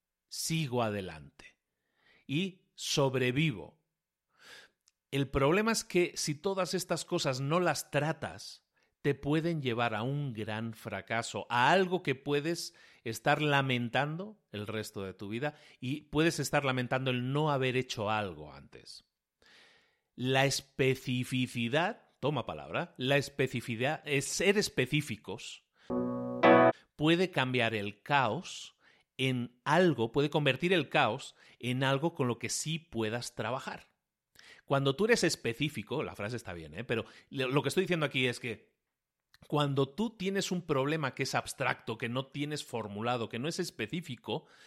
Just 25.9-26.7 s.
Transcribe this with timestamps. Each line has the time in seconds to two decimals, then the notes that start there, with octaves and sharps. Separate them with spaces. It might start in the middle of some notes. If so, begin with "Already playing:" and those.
Already playing: B2 F#3
26.43 B2 F#3 B3 E4